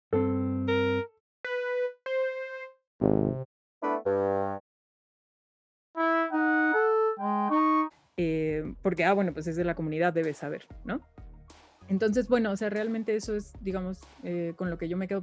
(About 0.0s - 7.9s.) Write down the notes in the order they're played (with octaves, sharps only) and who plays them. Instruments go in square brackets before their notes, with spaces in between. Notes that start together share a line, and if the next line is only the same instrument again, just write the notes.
[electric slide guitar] G2 C4 [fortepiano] A4
[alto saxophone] A#4
[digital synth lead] B4
C5
[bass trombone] G#1 [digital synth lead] C3
[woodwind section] A3 B3 D4 E4 B4
G2
[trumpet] E4
[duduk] D#4 [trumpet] F#5
[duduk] A4
[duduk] G#3 [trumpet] G5
[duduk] D#4 [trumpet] C#6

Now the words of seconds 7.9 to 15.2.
eh, porque, ah, bueno, pues es de la comunidad, debe saber, ¿no? Entonces, bueno, o sea, realmente eso es, digamos, eh, con lo que yo me quedo